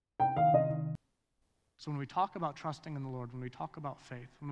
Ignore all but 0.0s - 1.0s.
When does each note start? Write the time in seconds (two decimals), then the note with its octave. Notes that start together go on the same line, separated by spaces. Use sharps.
0.20 C3 G5
0.37 D#3 F5
0.53 C3 D#5
0.70 D#3